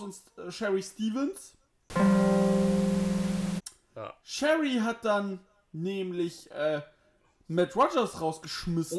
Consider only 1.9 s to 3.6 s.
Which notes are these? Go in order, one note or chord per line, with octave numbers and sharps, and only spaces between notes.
F3 G3